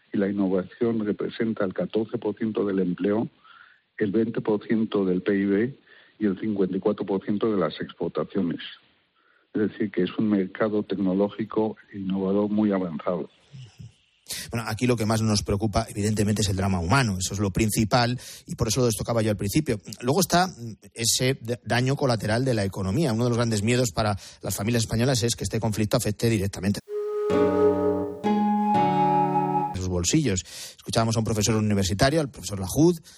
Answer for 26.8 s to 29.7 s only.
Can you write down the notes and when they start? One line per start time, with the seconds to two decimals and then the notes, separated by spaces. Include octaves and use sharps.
26.89 G#4
27.30 F#2 D4
28.24 G#3 G#4
28.58 G#5
28.74 D3 F#3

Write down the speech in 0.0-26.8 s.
y la innovación representa el 14% del empleo, el 20% del PIB y el 54% de las exportaciones. Es decir, que es un mercado tecnológico innovador muy avanzado. Bueno, aquí lo que más nos preocupa, evidentemente, es el drama humano. Eso es lo principal y por eso lo destacaba yo al principio. Luego está ese daño colateral de la economía. Uno de los grandes miedos para las familias españolas es que este conflicto afecte directamente